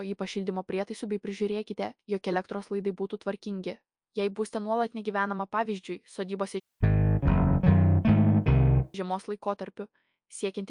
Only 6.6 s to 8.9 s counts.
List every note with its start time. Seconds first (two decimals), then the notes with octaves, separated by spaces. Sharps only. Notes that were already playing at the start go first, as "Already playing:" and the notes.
6.82 G#1 G#2 D#3
7.22 F#1 E2 C#3
7.63 F#2 D#3 F#3
8.05 G#2 D#3 A3
8.46 C2 C3 D#3